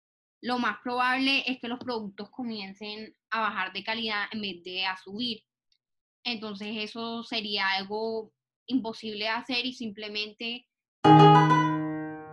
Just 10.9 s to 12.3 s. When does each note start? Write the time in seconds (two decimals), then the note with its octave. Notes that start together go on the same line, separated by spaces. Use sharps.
11.04 D#3 G#4
11.19 G#4
11.35 B4
11.50 B4